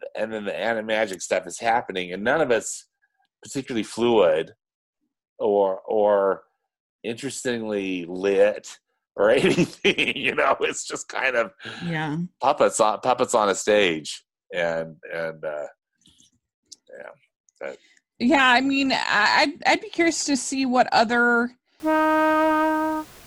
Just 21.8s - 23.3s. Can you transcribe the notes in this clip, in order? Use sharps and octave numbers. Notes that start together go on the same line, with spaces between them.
D#4